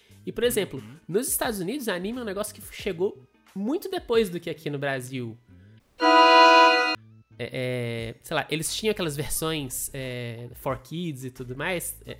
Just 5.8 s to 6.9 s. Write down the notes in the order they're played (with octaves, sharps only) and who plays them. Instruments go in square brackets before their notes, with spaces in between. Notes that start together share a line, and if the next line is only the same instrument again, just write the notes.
[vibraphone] D#4 F#5 [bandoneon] E4 [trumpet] B4 [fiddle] D#6 F6